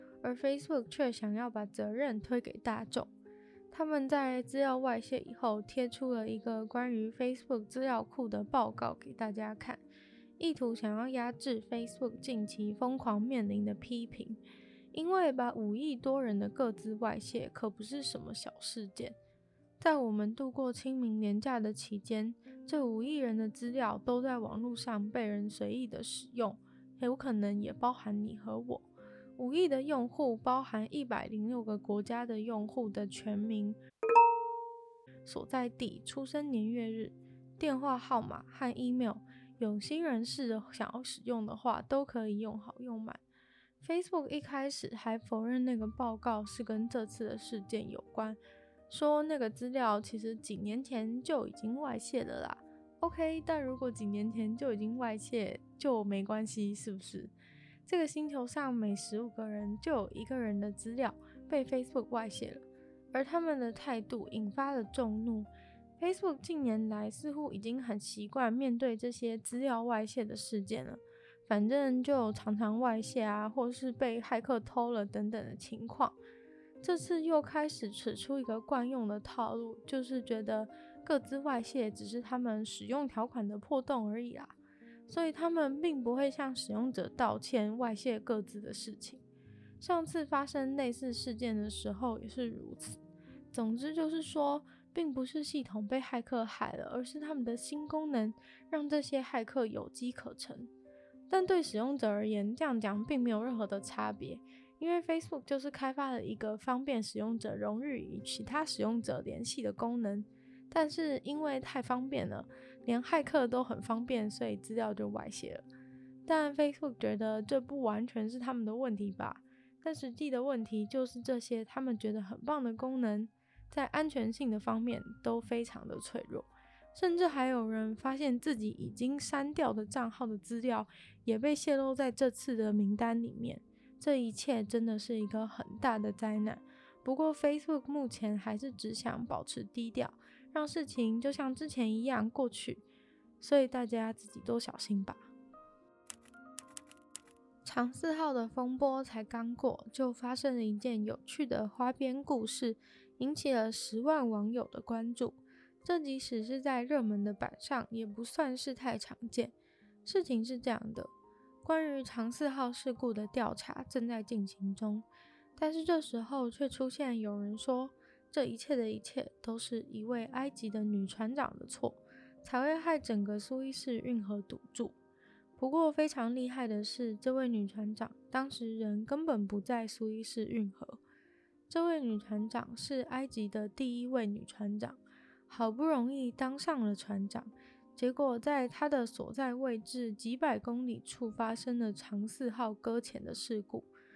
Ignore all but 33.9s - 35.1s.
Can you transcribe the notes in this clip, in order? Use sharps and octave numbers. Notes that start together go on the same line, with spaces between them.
A4
A#4
A#5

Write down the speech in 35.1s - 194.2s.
所在地、出生年月日、电话号码和 email。有心人士想要使用的话，都可以用好用满。Facebook 一开始还否认那个报告是跟这次的事件有关，说那个资料其实几年前就已经外泄了啦。OK，但如果几年前就已经外泄，就没关系，是不是？这个星球上每十五个人就有一个人的资料 被 Facebook 外泄了，而他们的态度引发了众怒。Facebook 近年来似乎已经很习惯面对这些资料外泄的事件了，反正就常常外泄啊，或是被骇客偷了等等的情况。这次又开始使出一个惯用的套路，就是觉得各自外泄只是他们使用条款的破洞而已啦。所以他们并不会向使用者道歉外泄各自的事情。上次发生类似事件的时候也是如此。总之就是说，并不是系统被骇客害了，而是他们的新功能让这些骇客有机可乘。但对使用者而言，这样讲并没有任何的差别，因为 Facebook 就是开发了一个方便使用者容易与其他使用者联系的功能。但是因为太方便了，连骇客都很方便，所以资料就外泄了。但 Facebook 觉得这不完全是他们的问题吧？但实际的问题就是这些他们觉得很棒的功能，在安全性的方面都非常的脆弱，甚至还有人发现自己已经删掉的账号的资料也被泄露在这次的名单里面。这一切真的是一个很大的灾难。不过 Facebook 目前还是只想保持低调。让事情就像之前一样过去，所以大家自己多小心吧。长四号的风波才刚过，就发生了一件有趣的花边故事，引起了十万网友的关注。这即使是在热门的版上，也不算是太常见。事情是这样的，关于长四号事故的调查正在进行中，但是这时候却出现有人说，这一切的一切都是一位埃及的女船长的错，才会害整个苏伊士运河堵住。不过非常厉害的是，这位女船长当时人根本不在苏伊士运河。这位女船长是埃及的第一位女船长，好不容易当上了船长，结果在她的所在位置几百公里处发生了长四号搁浅的事故。